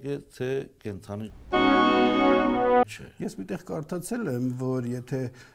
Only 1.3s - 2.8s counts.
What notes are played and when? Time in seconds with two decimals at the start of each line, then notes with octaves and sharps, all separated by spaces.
1.53 B2 G#3 C#4 D#4 F#4
1.83 B3
2.12 C#4
2.41 B3